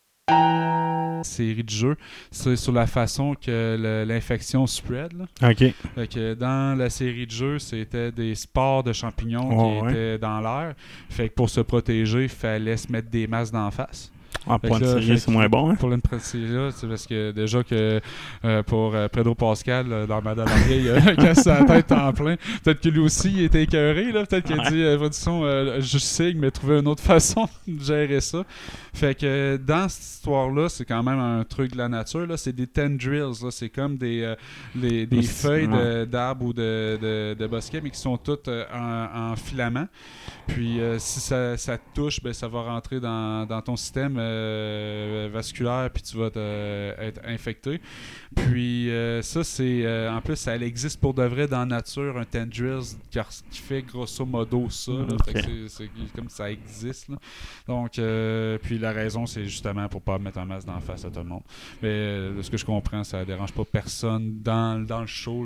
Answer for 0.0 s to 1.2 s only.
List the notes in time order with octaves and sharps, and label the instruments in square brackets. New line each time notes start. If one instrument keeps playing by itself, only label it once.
[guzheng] E3 [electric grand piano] G5 A#5